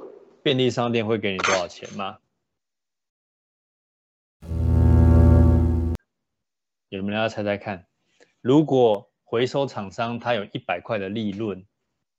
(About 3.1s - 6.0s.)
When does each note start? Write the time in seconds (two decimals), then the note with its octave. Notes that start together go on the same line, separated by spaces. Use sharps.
4.46 A#1 E2